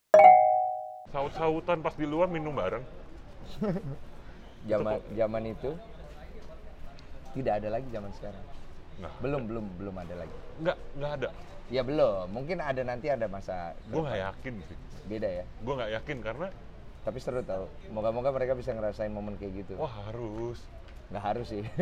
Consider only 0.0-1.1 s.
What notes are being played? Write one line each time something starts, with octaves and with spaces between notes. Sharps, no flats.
D#5
G5
F#5